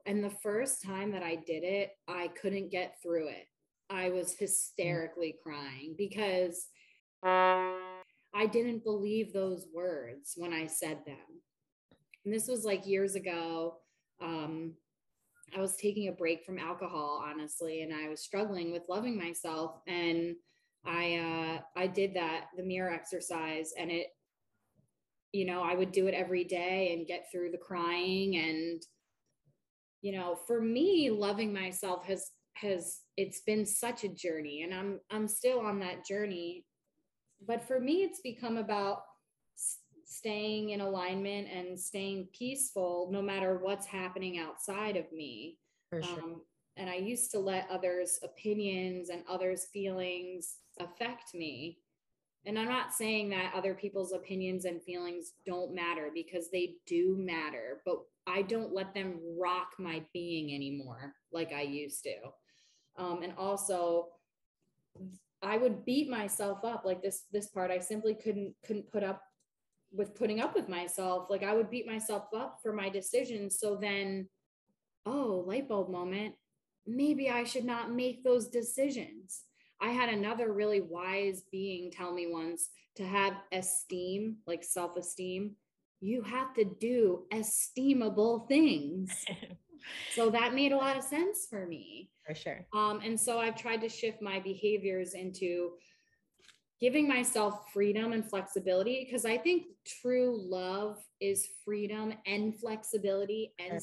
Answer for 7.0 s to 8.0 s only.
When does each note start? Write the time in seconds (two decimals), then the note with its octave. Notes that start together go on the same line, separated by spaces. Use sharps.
7.24 F#3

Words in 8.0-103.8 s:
I didn't believe those words when I said them. And this was like years ago. Um, I was taking a break from alcohol, honestly, and I was struggling with loving myself. And I uh, I did that the mirror exercise, and it, you know, I would do it every day and get through the crying. And you know, for me, loving myself has has it's been such a journey, and I'm I'm still on that journey. But for me, it's become about staying in alignment and staying peaceful no matter what's happening outside of me. Sure. Um, and I used to let others' opinions and others' feelings affect me. And I'm not saying that other people's opinions and feelings don't matter because they do matter, but I don't let them rock my being anymore like I used to. Um, and also, I would beat myself up like this. This part I simply couldn't couldn't put up with putting up with myself. Like I would beat myself up for my decisions. So then, oh, light bulb moment. Maybe I should not make those decisions. I had another really wise being tell me once to have esteem, like self esteem, you have to do esteemable things. so that made a lot of sense for me. For sure. Um, and so I've tried to shift my behaviors into giving myself freedom and flexibility because I think true love is freedom and flexibility and